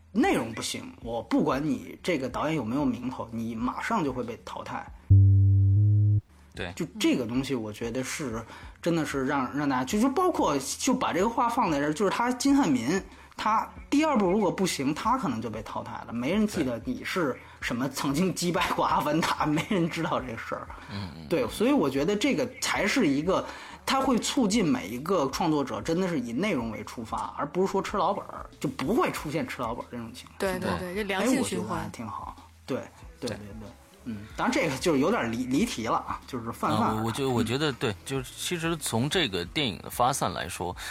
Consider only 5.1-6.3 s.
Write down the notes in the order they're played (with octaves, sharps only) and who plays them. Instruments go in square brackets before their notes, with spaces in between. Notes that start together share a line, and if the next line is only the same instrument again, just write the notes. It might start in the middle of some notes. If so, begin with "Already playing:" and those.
Already playing: [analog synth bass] G2
G#2